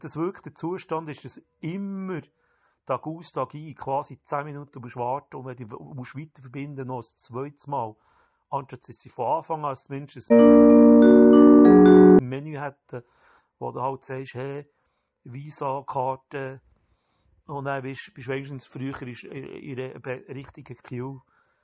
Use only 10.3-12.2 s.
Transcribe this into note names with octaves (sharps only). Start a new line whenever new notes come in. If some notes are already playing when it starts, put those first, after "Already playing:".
Already playing: A#3 A#4 D5
D4
A#3
F#4
D4
F#3 G#4
F#4
F#3